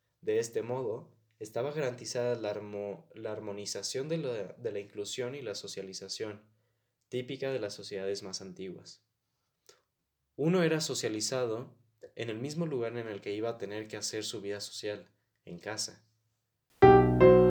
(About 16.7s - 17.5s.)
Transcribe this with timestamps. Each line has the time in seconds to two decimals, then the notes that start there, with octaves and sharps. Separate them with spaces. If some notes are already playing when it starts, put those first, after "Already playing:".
16.82 B1 G4
17.20 F#3 C5